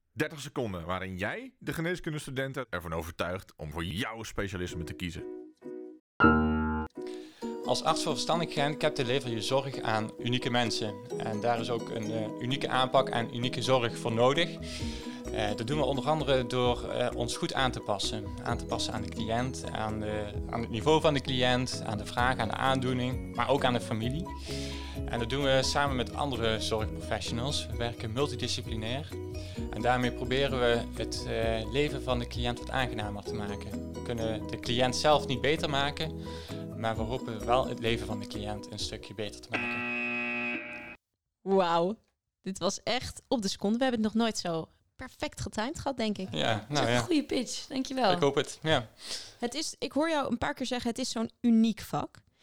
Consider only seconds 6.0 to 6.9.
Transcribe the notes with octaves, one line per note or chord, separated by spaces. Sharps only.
D#2 E6 F6